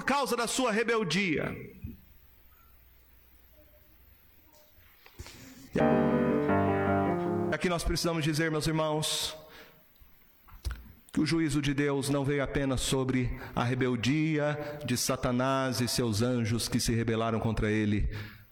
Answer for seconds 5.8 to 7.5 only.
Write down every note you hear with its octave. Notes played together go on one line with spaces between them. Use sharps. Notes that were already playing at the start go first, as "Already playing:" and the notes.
Already playing: D#2 D3 B3 D#5 G5
G3
B3
D3
G2
G3
G2
F3
G#2